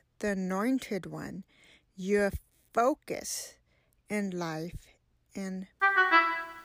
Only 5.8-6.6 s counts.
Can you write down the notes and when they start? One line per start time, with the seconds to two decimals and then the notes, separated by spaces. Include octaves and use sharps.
5.82 G4
5.96 F#4
6.12 E4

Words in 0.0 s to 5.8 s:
the anointed one, your focus in life and